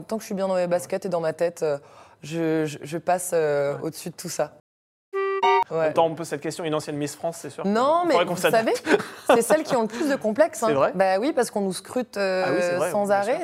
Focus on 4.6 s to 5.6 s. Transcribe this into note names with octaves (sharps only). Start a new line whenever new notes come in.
G4
G4 F#5 A#5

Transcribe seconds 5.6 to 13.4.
En Ouais. même temps, on pose cette question une ancienne Miss France, c'est sûr. Non, mais vous savez, c'est celles qui ont le plus de complexes. C'est vrai Bah oui, parce qu'on nous scrute euh, Ah oui, c'est vrai, sans arrêt.